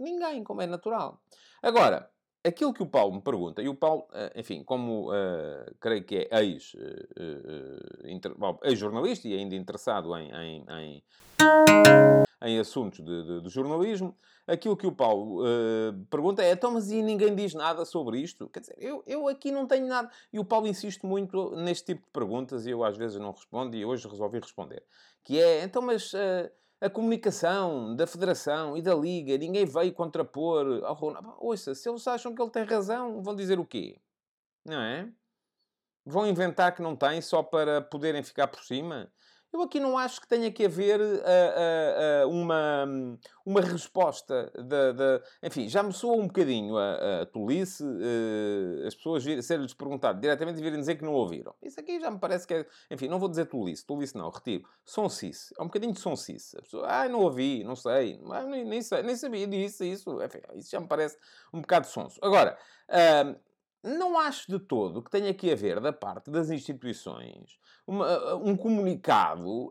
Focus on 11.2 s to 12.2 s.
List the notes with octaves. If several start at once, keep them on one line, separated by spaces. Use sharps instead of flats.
D#4
G#3
C#3